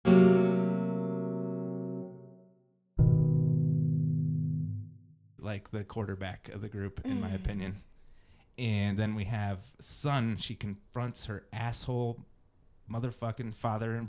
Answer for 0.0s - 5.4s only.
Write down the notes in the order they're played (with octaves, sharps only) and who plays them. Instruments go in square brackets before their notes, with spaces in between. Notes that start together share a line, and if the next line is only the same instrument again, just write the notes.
[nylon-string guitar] C3 F#3 A3 A#3
[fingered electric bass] G#2 B2 D#3